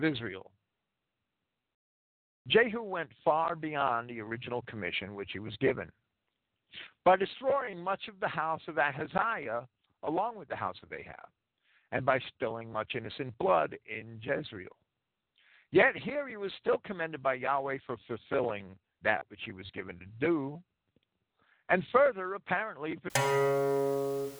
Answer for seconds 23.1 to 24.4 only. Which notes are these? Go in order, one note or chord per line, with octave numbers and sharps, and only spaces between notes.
C#3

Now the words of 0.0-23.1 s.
Israel. Jehu went far beyond the original commission which he was given. by destroying much of the house of Ahaziah along with the house of Ahab, and by spilling much innocent blood in Jezreel. Yet here he was still commended by Yahweh for fulfilling that which he was given to do, and further, apparently, for